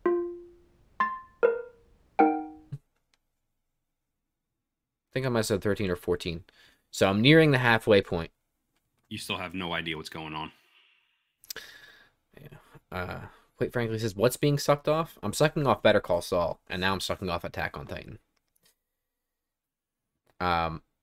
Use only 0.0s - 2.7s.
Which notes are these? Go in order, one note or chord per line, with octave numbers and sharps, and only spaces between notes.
F4
C6 A6
A#4 B4
D#4 A#4 F#5 G5